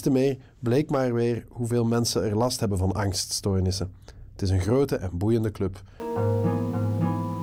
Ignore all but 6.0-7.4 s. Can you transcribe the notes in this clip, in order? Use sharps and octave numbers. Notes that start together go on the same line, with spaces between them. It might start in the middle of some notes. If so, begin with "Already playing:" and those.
Already playing: A#3 E4
G#2
E3 B3
G#2
E3 B3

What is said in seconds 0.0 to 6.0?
te meer bleek maar weer hoeveel mensen er last hebben van angststoornissen. Het is een grote en boeiende club.